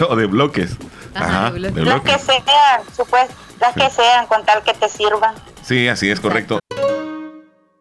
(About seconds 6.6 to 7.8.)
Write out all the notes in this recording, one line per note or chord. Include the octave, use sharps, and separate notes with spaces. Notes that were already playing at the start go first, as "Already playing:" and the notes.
B4
C#4
C#5
D#4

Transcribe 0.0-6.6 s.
O de bloques. Ajá, Ajá, de bloques. Las que bloques. sean, supues, las que sean, con tal que te sirvan. Sí, así es correcto.